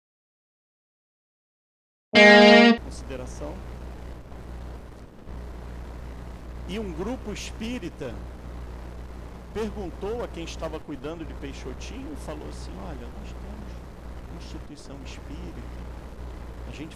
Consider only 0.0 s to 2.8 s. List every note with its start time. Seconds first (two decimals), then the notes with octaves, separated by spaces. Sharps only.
2.15 G#3 A#3